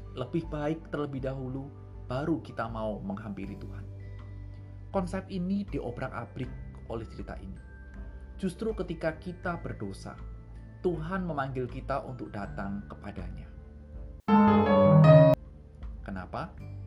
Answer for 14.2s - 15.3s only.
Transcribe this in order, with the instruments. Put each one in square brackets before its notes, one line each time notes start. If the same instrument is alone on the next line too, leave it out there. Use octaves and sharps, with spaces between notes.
[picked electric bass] G#3 [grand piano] A4
[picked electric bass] G2 [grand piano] G#4
[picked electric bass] G2 [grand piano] C#5
[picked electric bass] D#3
[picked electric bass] C#3 [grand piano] D#5